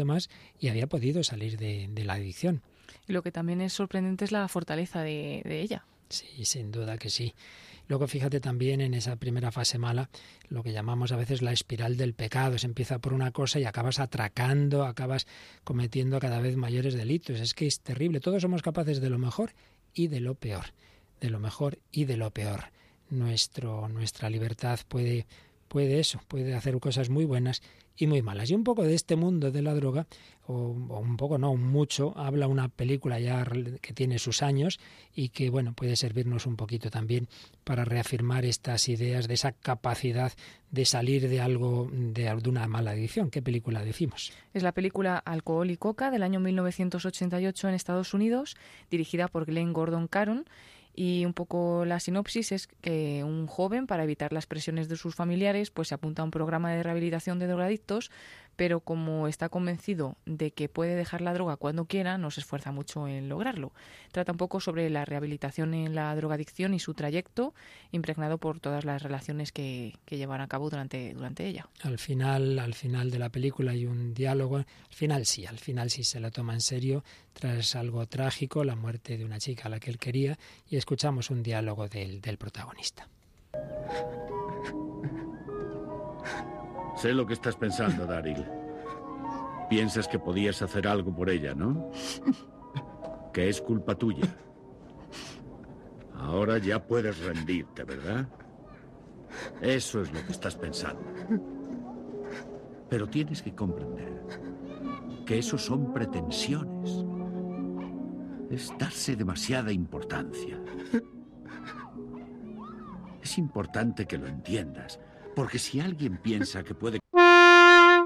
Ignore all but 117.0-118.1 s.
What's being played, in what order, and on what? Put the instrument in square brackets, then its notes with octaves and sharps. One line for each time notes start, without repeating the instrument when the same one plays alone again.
[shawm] F4